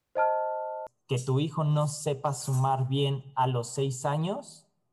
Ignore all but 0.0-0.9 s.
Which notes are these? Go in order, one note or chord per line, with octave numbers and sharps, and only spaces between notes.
C5 D#5 A5 F6